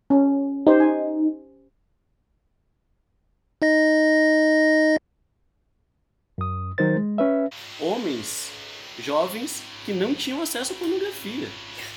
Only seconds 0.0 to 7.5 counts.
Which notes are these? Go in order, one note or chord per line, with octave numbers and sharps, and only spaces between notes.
C#4
D#4 G4 C5
G#5
D#4 D#5 A#6
F#2 D#6
D#3 F#3 D#4 A#4 C5 A6
G#3
C#4 B4 E5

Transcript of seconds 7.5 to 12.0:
homens jovens que não tinham acesso à pornografia.